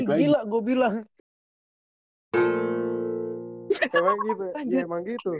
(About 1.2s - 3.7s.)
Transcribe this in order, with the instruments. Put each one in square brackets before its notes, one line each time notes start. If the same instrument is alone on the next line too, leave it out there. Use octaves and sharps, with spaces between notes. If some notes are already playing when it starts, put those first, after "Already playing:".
[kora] A#2 F3 [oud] A3 A4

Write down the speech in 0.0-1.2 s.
Balik lagi. Gila, gue bilang.